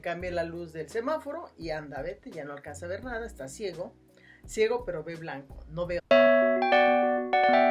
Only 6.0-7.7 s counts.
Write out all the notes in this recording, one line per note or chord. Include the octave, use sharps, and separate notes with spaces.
B3 C#5 E5
B3
F#4
F#4
G5
B3 D5 F#5
B3
F#4
F#4
F#4 D5 F#5
D5 F#5
B3 E5 G5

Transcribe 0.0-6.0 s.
cambie la luz del semáforo y anda, vete, ya no alcanza a ver nada, está ciego ciego pero ve blanco, no ve